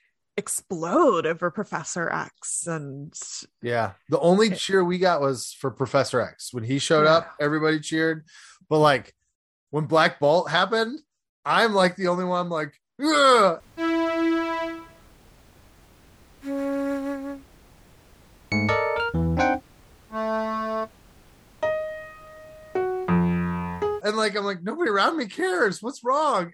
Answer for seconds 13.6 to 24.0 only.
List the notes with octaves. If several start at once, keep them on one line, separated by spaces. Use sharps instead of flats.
E4
C#4
G#2 A3 C#7
A4 A#4 D5 D#5 A#5 C#7
A#4 F6
E2 E3
C4 D4 D#4 C5 F#5 G5
A3
D#5
F#4
F2
G#4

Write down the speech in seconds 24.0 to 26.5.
and like I'm like, nobody around me cares. What's wrong?